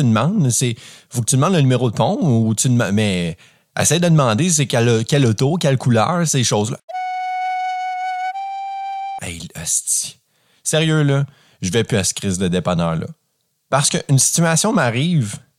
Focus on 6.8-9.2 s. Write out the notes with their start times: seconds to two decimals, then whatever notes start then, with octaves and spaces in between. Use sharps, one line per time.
6.89 E5
6.92 F#5
8.33 G5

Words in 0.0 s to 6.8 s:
demandes, c'est, faut que tu demandes le numéro de pont ou tu demandes, mais Essaye de demander c'est quelle, auto, quelle couleur, ces choses-là.